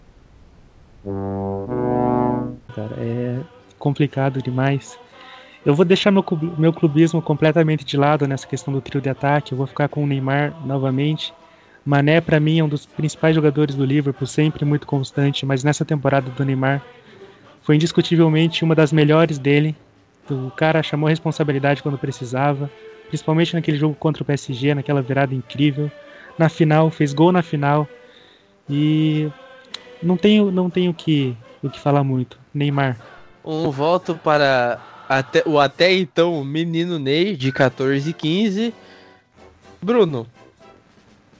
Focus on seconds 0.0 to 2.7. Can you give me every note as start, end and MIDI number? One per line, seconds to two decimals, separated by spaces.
1.06 1.63 43
1.68 2.53 38
1.68 2.53 47